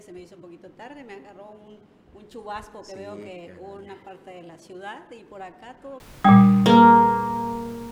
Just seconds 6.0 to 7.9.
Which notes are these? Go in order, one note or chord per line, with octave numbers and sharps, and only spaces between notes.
A#2 G3 D4 G5 D#6
A#3 G#4 B4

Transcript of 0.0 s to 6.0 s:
Se me hizo un poquito tarde, me agarró un, un chubasco que sí, veo que hubo una parte de la ciudad y por acá todo